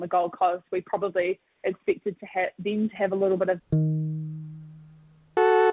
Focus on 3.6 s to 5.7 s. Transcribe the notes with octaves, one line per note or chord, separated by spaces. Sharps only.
D#3
F#4 A4